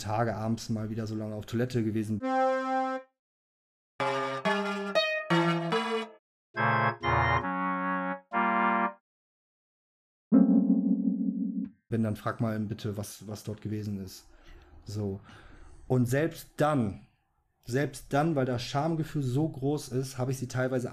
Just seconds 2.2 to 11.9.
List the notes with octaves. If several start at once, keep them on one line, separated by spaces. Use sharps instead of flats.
C4
C3
G3
D#5
E3
A3
A#2 C#3 A3 C5 G#6
E2 A#2 C#3 F4 C6 A#6
F#3 C#4
G3 A#3 F4
F#3 G3 A3 A#3 C4 C#4